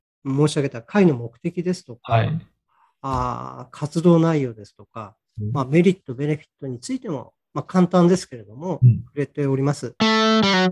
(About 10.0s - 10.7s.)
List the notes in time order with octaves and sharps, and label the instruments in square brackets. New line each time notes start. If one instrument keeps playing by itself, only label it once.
[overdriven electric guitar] A3
G3
F#3